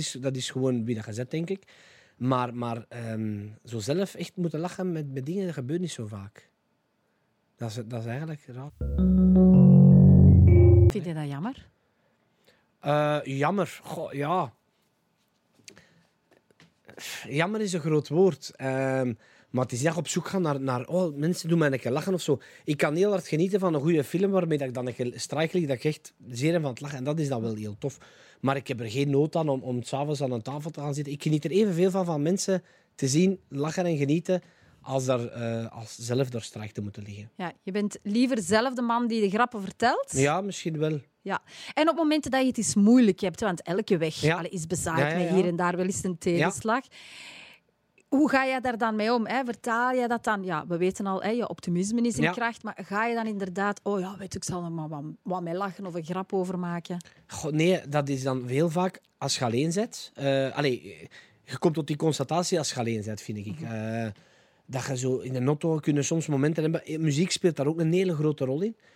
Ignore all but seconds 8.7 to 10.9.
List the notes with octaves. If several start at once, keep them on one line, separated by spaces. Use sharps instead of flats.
C#2
F#3
F#3
F#3
C#3
C#3
F2
F2
A2
F4
A2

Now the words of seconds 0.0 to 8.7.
Dat, is, dat is gewoon wie dat gezet, denk ik. Maar, maar ehm, zo zelf echt moeten lachen met, met dingen, dat gebeurt niet zo vaak. Dat is, dat is eigenlijk raar.